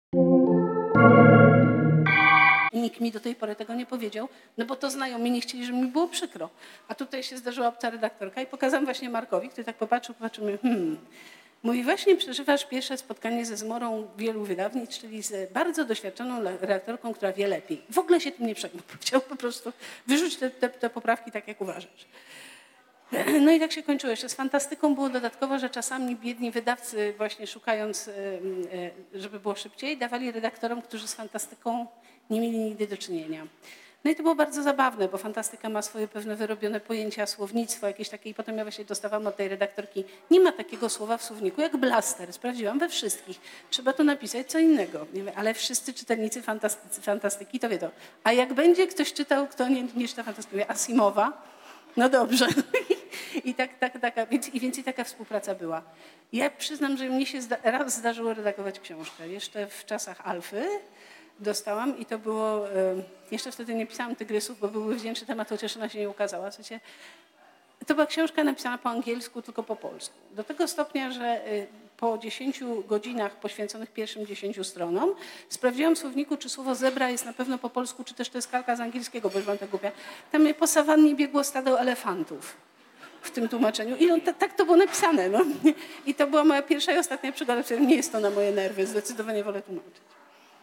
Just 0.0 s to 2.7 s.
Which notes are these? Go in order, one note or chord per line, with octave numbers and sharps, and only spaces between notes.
F3 C4
A4
A#2 D#3 A3 B3 C#5 F5
D#3
G5 B5 C#6 D6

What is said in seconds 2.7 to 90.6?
I nikt mi do tej pory tego nie powiedział, no bo to znajomi nie chcieli, żeby mi było przykro. A tutaj się zdarzyła obca redaktorka i pokazałam właśnie Markowi, który tak popatrzył, popatrzył, mówi, hmm, Mówi, właśnie przeżywasz pierwsze spotkanie ze zmorą wielu wydawnictw, czyli z bardzo doświadczoną redaktorką, która wie lepiej. W ogóle się tym nie przejmuj. Chciał po prostu wyrzucić te, te, te poprawki tak, jak uważasz. No i tak się kończyło. Jeszcze z fantastyką było dodatkowo, że czasami biedni wydawcy właśnie szukając, e, żeby było szybciej, dawali redaktorom, którzy z fantastyką nie mieli nigdy do czynienia. No i to było bardzo zabawne, bo fantastyka ma swoje pewne wyrobione pojęcia, słownictwo jakieś takie i potem ja właśnie dostawałam od tej redaktorki, nie ma takiego słowa w słowniku jak blaster, sprawdziłam we wszystkich. Trzeba to napisać co innego. Ale wszyscy czytelnicy fantastyki to wiedzą. A jak będzie ktoś czytał, kto nie, nie czyta fantastyki, Asimowa, no dobrze. I tak, tak, taka, więc, i więcej taka współpraca była. Ja przyznam, że mnie się zda, raz zdarzyło redagować książkę. Jeszcze w czasach Alfy dostałam i to było, jeszcze wtedy nie pisałam Tygrysów, bo były wdzięczny temat, chociaż ona się nie ukazała. W to była książka napisana po angielsku, tylko po polsku. Do tego stopnia, że y, po 10 godzinach poświęconych pierwszym 10 stronom sprawdziłam w słowniku, czy słowo zebra jest na pewno po polsku, czy też to jest kalka z angielskiego, bo już wam to głupia. Tam po sawannie biegło stado elefantów w tym tłumaczeniu. I on, tak to było napisane. No. I to była moja pierwsza i ostatnia przygoda, nie jest to na moje nerwy. Zdecydowanie wolę tłumaczyć.